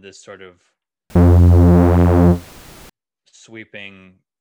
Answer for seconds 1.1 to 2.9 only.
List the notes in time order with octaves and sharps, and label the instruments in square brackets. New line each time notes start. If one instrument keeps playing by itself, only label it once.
[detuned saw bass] F2